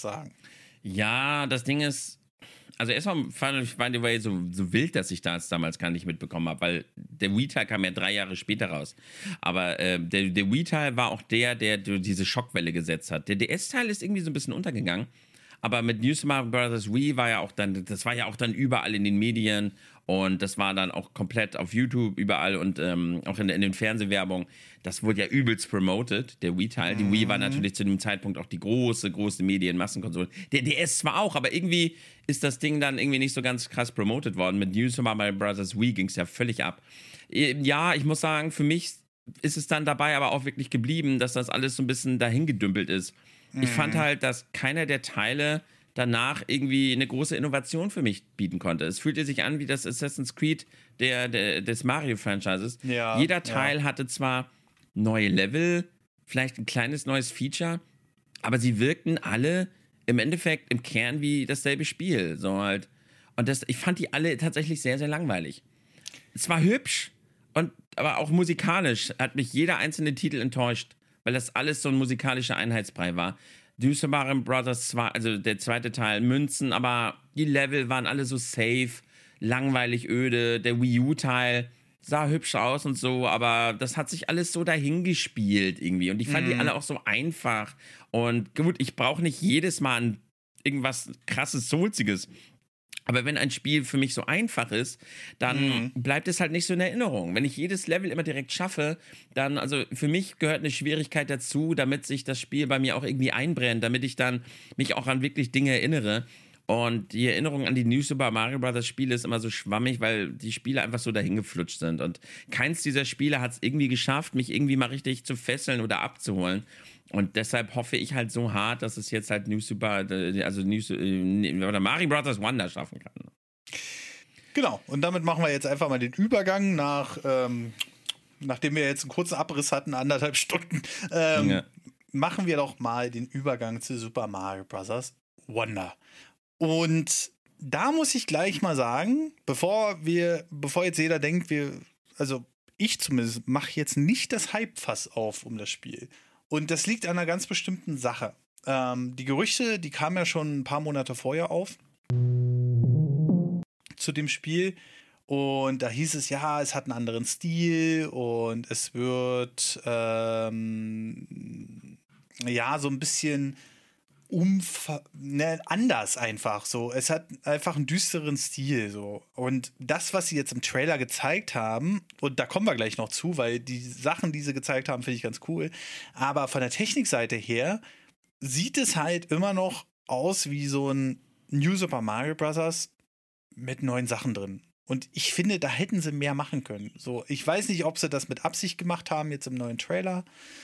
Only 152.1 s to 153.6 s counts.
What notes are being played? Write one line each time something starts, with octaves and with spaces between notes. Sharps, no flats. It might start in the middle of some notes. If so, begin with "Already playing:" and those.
Already playing: B2
A#2
B2
D#3
C#3
D#3
F3